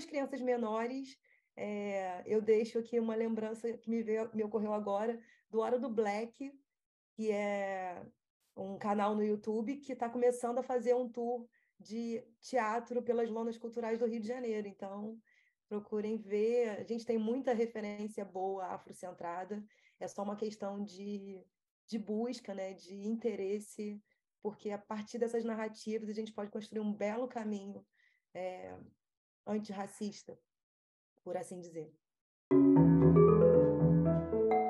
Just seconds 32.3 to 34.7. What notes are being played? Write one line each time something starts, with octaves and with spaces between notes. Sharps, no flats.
C#3 F#4
E2 E4
E2 F#4
G#4
G#3 A4
B4
D3 B4
E2
E4
A3
F#5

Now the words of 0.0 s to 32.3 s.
as crianças menores, é, eu deixo aqui uma lembrança que me, veio, me ocorreu agora do Hora do Black, que é um canal no YouTube que está começando a fazer um tour de teatro pelas lonas culturais do Rio de Janeiro. Então, procurem ver. A gente tem muita referência boa afrocentrada, é só uma questão de, de busca, né, de interesse, porque a partir dessas narrativas a gente pode construir um belo caminho é, antirracista, por assim dizer.